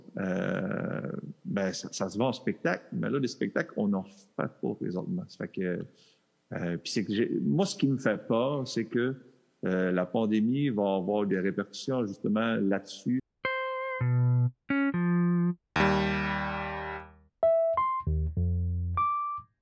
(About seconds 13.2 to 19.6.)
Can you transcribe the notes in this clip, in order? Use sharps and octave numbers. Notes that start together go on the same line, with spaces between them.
C5
B2
C#4
F3
D#2 G3
E5
C6
D#2
F2
D6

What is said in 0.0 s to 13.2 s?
Euh, ben, ça, ça, se vend en spectacle, mais là, les spectacles, on n'en fait pas présentement. Ça fait que, euh, c'est que moi, ce qui me fait peur, c'est que euh, la pandémie va avoir des répercussions justement là-dessus.